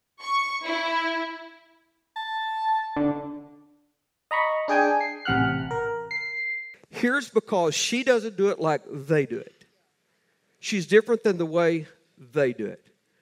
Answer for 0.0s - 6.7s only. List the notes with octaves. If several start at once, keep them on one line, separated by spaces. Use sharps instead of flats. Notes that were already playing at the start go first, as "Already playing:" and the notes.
C#6
E4
A5
D3
D#5 A#5 B5 C#6
D4 G#4 G5 G#5
C7
A1 C3 F#5 F6 F#6
A#4
C7